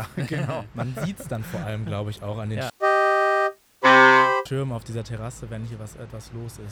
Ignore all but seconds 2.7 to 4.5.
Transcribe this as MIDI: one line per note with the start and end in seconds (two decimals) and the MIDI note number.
2.82 3.46 67
2.82 3.46 75
3.83 4.22 48
3.83 4.39 67
3.83 4.39 72
3.83 4.39 83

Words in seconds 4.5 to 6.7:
Schirmen auf dieser Terrasse, wenn hier was etwas los ist.